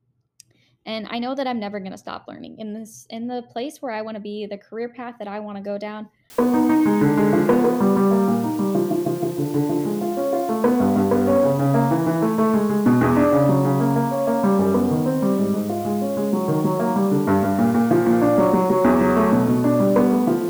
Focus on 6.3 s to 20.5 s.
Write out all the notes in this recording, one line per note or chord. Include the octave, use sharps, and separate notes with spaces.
B3
D#4
D#4
G#3
D3
G#3
F3
B3
B3
G3
G3
A#3
A#2
D#4
G3
F3
F3
F3
F3
D3
D3
F3
G#3
F4
C#4
F4
A3
B3
G2
G2
B3
C#4
C#3
C#3
A#3
E3
E3
A3
A3
G#3
G#3
B2
E2
D4
C#3
F#3
C#3
A#3
A#3
C#4
A#3
G3
F#2
B3
D#3
C4
G3
G#2
G#2
F4
G#3
C#4
G#3
F#3
D#3
F#3
A#3
G3
D3
G2
G2
A#2
A#2
F3
A#2
D4
F#3
F#3
F#3
E2
F#3
A3
B2
B2
D4
G3
B3
A3
F3